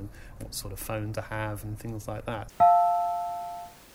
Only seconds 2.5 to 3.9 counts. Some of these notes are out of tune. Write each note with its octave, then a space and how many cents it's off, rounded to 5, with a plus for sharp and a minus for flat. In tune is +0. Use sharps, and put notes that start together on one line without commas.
F5 +0 A5 +0 E6 +0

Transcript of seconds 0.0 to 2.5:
and what sort of phone to have and things like that.